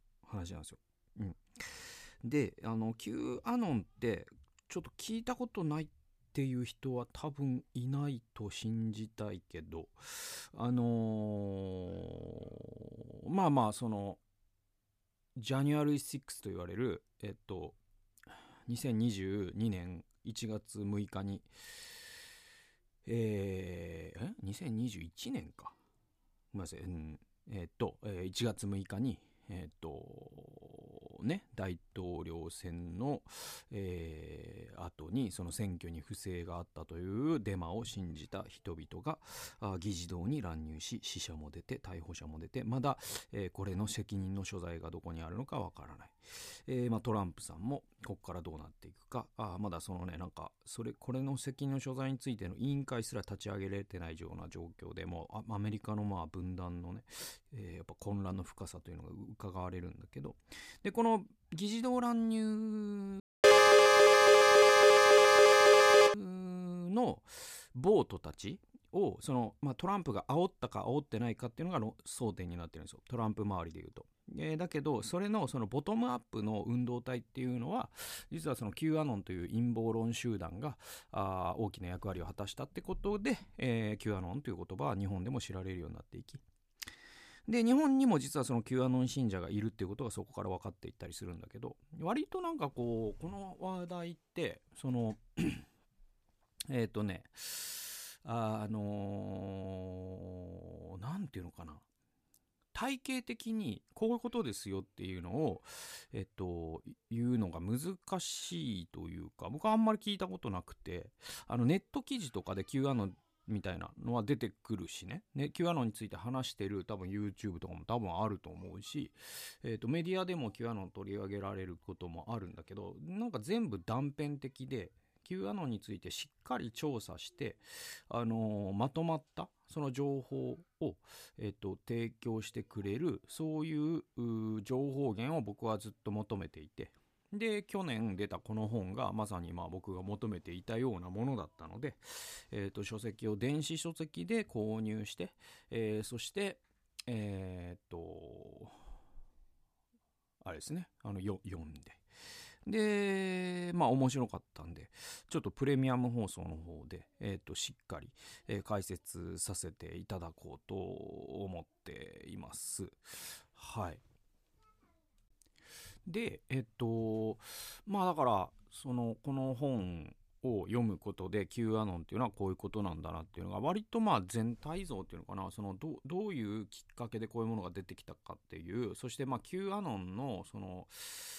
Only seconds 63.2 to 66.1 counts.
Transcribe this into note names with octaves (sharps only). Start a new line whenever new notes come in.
G#4 C5 D5